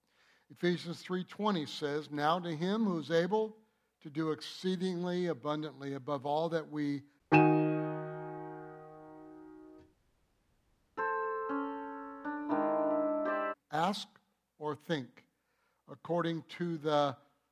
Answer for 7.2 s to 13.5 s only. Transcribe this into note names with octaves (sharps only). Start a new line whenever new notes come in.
D#3 D#4 F#4 G#5 D#7 E7
A4 C5
C#4
D4
D#3 G#3 D4 E4
E5
G4 C5 D5 E5